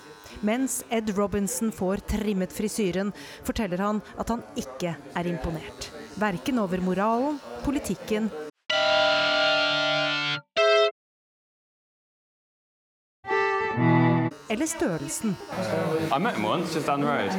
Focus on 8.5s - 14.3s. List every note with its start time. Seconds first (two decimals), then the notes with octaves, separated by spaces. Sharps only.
8.70 D3 D#5 E5 G5 B5 F6
10.57 G#4 C5 E5
13.26 G4 A4
13.75 B2 E3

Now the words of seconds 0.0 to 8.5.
Mens Ed Robinson får trimmet frisyren, forteller han at han ikke er imponert. Verken over moralen, politikken